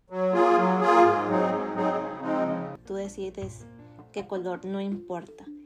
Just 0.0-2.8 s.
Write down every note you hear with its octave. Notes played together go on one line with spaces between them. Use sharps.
F#3
A#3 F4 G#4
F#3
A#3 F4 G#4
G#2
F#3 C4 D#4 G#4
G#2
F#3 C4 D#4 G#4
C#3
F3 G#3 C4 D#4
C#3